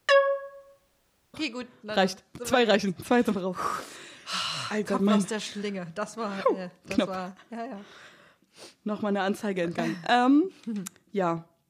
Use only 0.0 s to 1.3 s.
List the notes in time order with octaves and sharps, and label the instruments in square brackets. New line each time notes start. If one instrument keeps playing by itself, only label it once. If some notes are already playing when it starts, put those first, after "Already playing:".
[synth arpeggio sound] C#5 G#6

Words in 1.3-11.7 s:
Okay, gut. Reicht. Zwei reichen. Zwei zum raus. Alter, Kopf Mann. aus der Schlinge. Das war, äh, das Knapp. war, ja, ja. Nochmal eine Anzeige entgangen. ähm, ja.